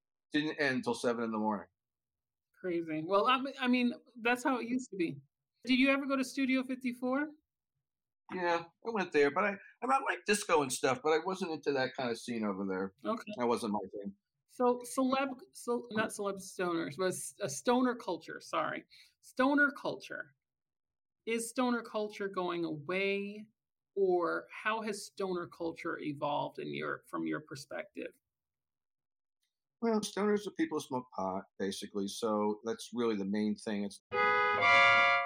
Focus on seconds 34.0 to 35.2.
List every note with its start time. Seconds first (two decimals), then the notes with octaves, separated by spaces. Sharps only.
34.14 G#4 B4
34.61 C#5 F5 B5 D6 F6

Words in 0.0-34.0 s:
didn't end until seven in the morning. Crazy. Well, I mean, that's how it used to be. Did you ever go to Studio 54? Yeah, I went there, but I, I mean, I like disco and stuff, but I wasn't into that kind of scene over there. Okay. That wasn't my thing. So celeb, so not celeb stoners, but a stoner culture. Sorry, stoner culture. is stoner culture going away or how has stoner culture evolved in your from your perspective well stoners are people who smoke pot basically so that's really the main thing it's